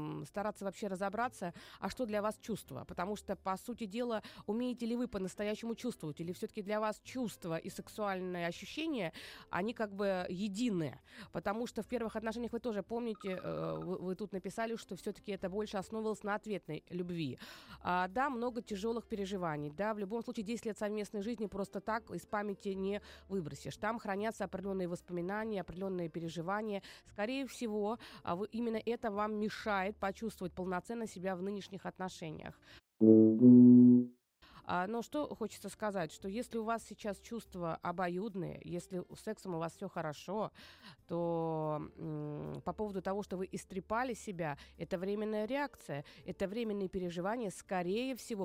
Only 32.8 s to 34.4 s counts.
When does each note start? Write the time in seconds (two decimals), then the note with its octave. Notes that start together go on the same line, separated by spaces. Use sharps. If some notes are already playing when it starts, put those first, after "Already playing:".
33.02 A2
33.41 B2